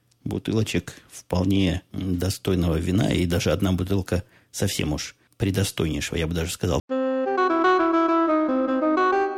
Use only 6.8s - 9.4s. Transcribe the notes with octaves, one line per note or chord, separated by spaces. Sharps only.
C4
G4
F#4
E4
F#4
E4
E4
E4
D#4
C4
C4
D#4
F#4
G4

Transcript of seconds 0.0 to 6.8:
бутылочек вполне достойного вина, и даже одна бутылка совсем уж предостойнейшего, я бы даже сказал,